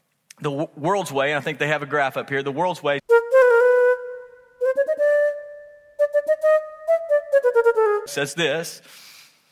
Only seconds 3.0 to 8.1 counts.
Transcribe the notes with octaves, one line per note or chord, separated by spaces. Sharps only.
A#4
C5
B4
A#4
B4
B4
C5
C#5
D#5
D5
D5
D5
D#5
D#5
E5
D5
C#5
B4
A#4
A#4
A4
G#4